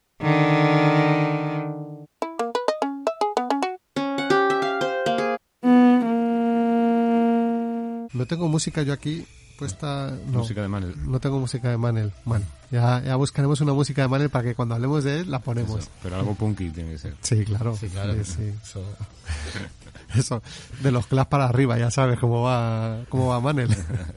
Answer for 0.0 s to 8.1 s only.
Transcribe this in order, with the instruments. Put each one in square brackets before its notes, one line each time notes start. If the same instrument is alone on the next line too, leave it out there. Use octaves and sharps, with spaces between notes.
[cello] D3 D#3
[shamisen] E4
A#3
B4
D#5
C#4
E5
G#4
B3
C#4
F#4
[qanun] C#4
F#5
G4
E5
F5
C5
A#3
G#4
[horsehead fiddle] B3
A#3